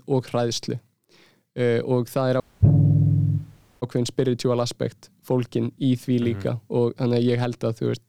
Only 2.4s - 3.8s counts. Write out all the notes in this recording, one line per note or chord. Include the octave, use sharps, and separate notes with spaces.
G#2 D3 E3 C#4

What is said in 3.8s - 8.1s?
ákveðin spiritual aspekt fólkin í því líka. Og þannig að ég held að þú, veist,